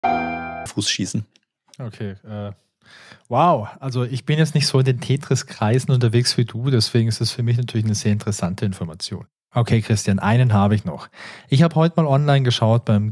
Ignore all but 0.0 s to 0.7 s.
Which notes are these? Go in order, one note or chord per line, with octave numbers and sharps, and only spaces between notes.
E2 F5 G5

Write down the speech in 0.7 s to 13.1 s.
Fuß schießen. Okay, äh, Wow, also ich bin jetzt nicht so in den Tetris-Kreisen unterwegs wie du, deswegen ist es für mich natürlich eine sehr interessante Information. Okay, Christian, einen habe ich noch. Ich habe heute mal online geschaut beim